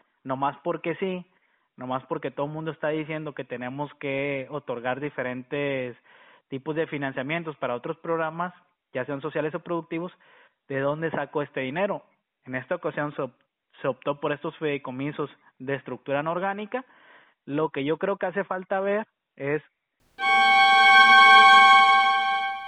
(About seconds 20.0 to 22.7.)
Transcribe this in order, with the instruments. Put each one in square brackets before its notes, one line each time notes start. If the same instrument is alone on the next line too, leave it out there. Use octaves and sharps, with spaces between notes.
[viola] G5 C#6